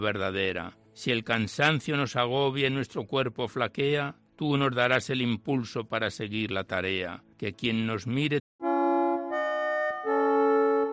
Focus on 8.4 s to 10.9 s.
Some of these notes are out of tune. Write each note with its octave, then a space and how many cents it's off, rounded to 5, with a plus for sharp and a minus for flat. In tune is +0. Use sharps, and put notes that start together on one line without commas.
C#4 +15 F4 -35
D#5 -40 F#5 +10
C#4 +10 A4 +0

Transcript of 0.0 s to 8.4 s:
verdadera. Si el cansancio nos agobia y nuestro cuerpo flaquea, tú nos darás el impulso para seguir la tarea. Que quien nos mire